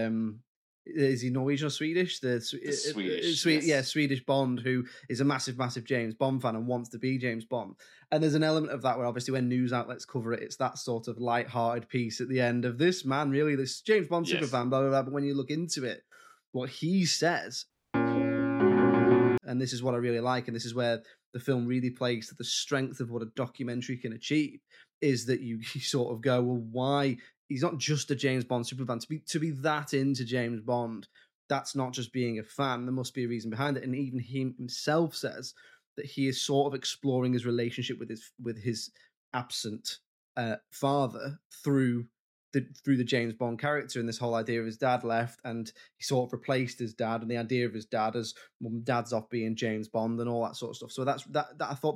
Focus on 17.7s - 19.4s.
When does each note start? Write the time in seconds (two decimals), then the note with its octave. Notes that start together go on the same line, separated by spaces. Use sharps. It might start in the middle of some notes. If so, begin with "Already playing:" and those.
17.94 A#2 C#4
18.16 C#4
18.38 C#4
18.60 G#2 F#4
18.71 B2
18.77 A#2
18.83 C#4
18.94 A#2
19.04 F#4
19.11 B2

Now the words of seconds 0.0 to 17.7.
um is he Norwegian or Swedish? The, the uh, uh, uh, Swedish, Swe- yes. yeah, Swedish Bond, who is a massive, massive James Bond fan and wants to be James Bond. And there's an element of that where obviously when news outlets cover it, it's that sort of light-hearted piece at the end of this man, really, this James Bond Yes. super fan, blah blah blah. But when you look into it, what he says,